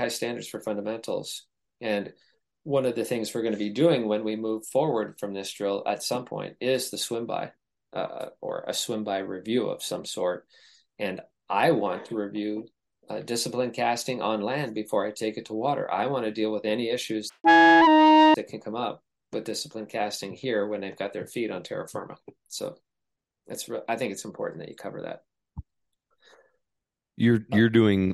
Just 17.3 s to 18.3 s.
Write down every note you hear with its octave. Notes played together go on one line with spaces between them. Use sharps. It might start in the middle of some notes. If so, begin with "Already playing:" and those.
E4 G#5
B5
D#4 A#5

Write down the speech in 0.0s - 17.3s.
high standards for fundamentals. And one of the things we're going to be doing when we move forward from this drill at some point is the swim by uh, or a swim by review of some sort. And I want to review uh, discipline casting on land before I take it to water. I want to deal with any issues